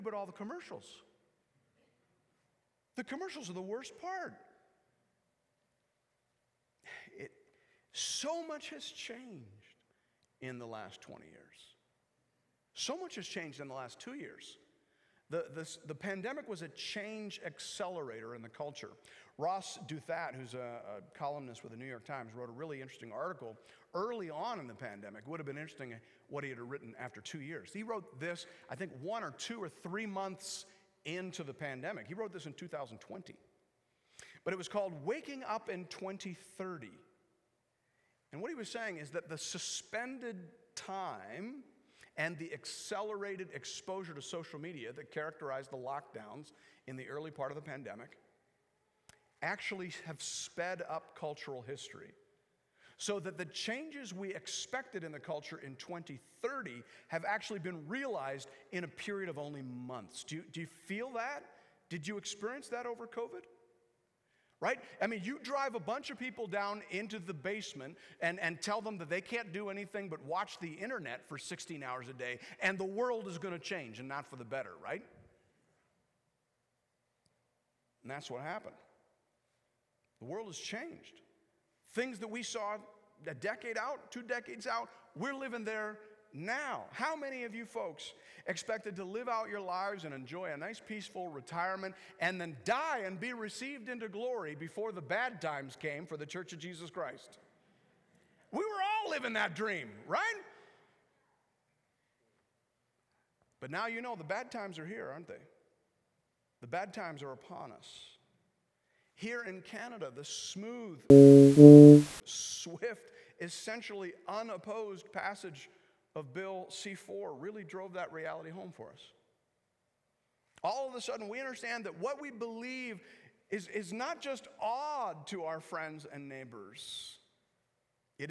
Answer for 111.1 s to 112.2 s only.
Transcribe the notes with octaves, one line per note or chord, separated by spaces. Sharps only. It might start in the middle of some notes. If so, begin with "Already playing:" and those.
Already playing: C#3
D3